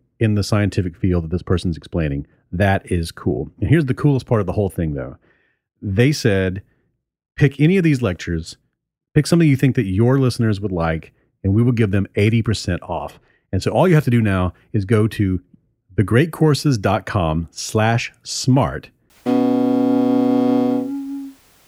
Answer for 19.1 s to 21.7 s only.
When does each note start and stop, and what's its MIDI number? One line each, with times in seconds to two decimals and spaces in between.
19.26 20.86 47
19.26 21.25 61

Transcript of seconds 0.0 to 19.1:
in the scientific field that this person's explaining. That is cool. And here's the coolest part of the whole thing, though. They said, pick any of these lectures Pick something you think that your listeners would like, and we will give them 80% off. And so all you have to do now is go to thegreatcourses.com slash smart,